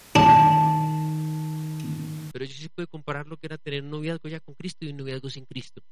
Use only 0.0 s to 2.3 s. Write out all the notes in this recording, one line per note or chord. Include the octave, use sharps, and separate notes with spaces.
D#3 D4 A5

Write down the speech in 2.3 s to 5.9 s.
pero yo sí puedo comparar lo que era tener un noviazgo ya con Cristo y un noviazgo sin Cristo.